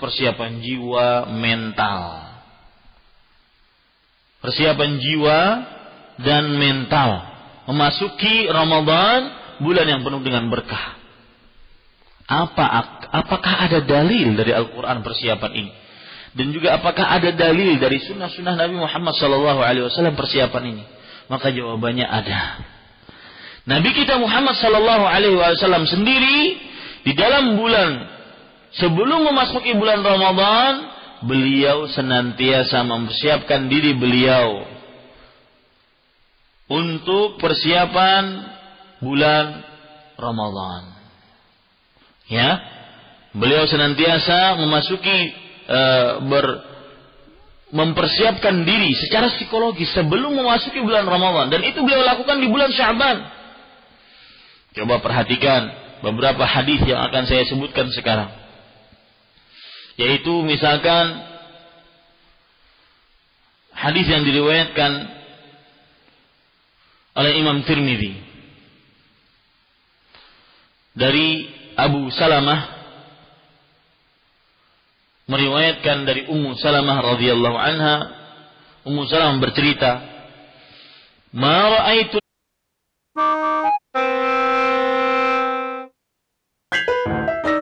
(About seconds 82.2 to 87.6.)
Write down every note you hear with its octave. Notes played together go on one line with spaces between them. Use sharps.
D#4 D6
D6
G#5
B3 C4
G6 G#6 B6 C7 F7 F#7
B4
A1 D2
E5
D#4 D5 E6 A#6